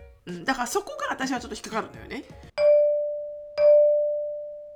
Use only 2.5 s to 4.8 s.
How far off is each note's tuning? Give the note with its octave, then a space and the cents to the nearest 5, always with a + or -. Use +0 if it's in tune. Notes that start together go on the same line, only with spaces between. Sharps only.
D5 +10
D5 +15